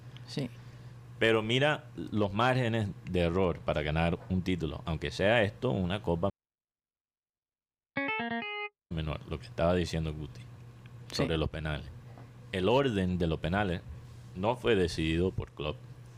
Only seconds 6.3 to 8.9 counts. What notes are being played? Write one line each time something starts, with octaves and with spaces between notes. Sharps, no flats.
C#4
A4
A#3
A#3
G#4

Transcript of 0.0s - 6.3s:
sí. Pero mira los márgenes de error para ganar un título, aunque sea esto una copa